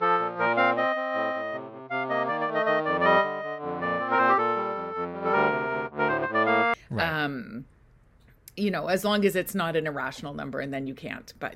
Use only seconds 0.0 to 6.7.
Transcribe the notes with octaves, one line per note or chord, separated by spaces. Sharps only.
F3 A4
A#2
A#2 A#4
C4 F5
C4 D#5
C4
A2
A2
C3
C3
C3 F5
A#3 D#5
D#3 D5
D5
A3
D#5
D#3 D#5
F2 D5
D5
G3 D#5
D3
D3
F2
A#2 D5
C4
A#4
A#2 C5
G4
A#2 A4
G3
F2
F2
G3
A4
D2 A#4
C3
D2
D2
A#4
A2 C5
C5
A2
D5
A#3 F5